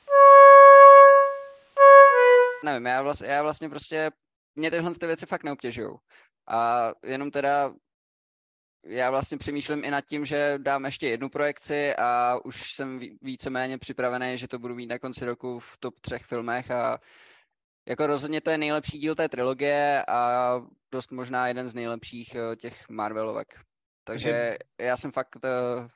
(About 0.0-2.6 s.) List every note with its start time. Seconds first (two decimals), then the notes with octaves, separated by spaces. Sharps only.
0.10 C#5
1.79 C#5
2.13 B4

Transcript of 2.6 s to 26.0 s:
nevím, já, vlast, já vlastně prostě, mě tyhle ty věci fakt neobtěžují. A jenom teda já vlastně přemýšlím i nad tím, že dám ještě jednu projekci a už jsem víceméně připravený, že to budu mít na konci roku v top třech filmech a jako rozhodně to je nejlepší díl té trilogie a dost možná jeden z nejlepších eh, těch Marvelovek. Takže já jsem fakt, uh,